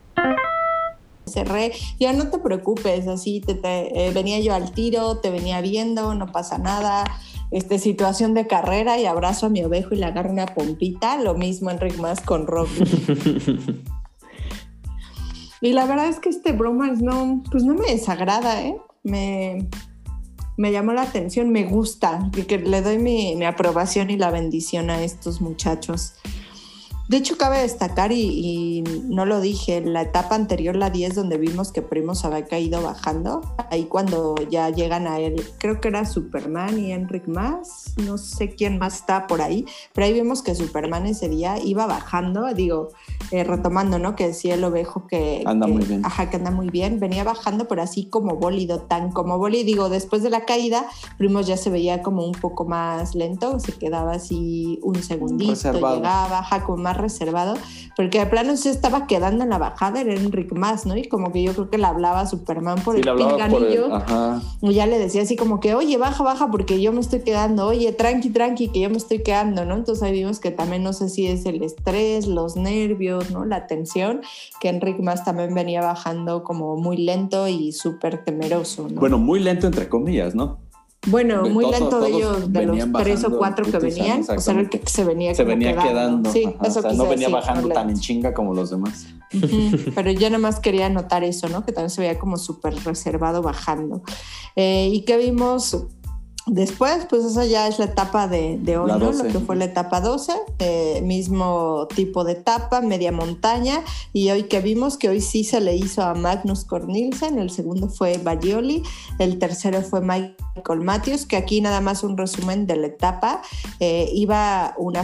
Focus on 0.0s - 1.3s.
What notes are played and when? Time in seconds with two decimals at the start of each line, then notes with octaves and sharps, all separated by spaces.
0.18 F4
0.24 C4
0.31 D#5
0.37 C5
0.44 E5